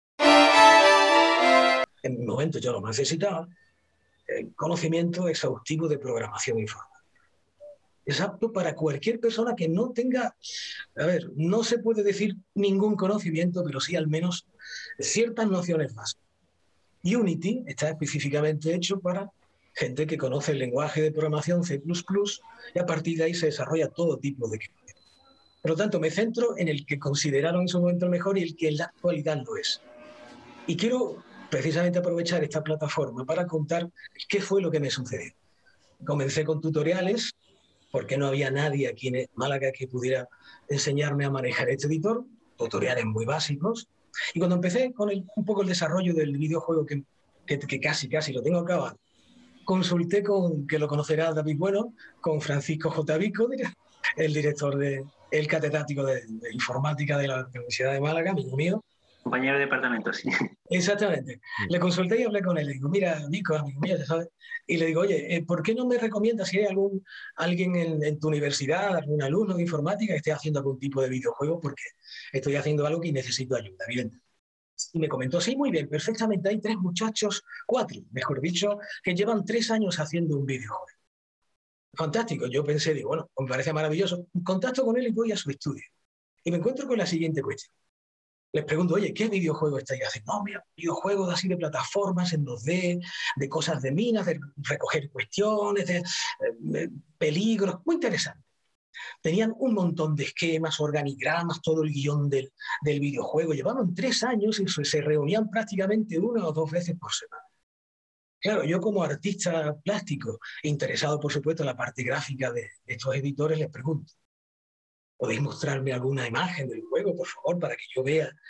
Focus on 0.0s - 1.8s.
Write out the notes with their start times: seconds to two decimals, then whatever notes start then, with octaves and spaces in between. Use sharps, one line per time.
0.20 D4 F4 A#4 E5 G5
0.50 E4 A4 E5 A5
0.80 G4 D5 A5
1.09 E4 A#4 D5
1.39 C4 F4 C5 E5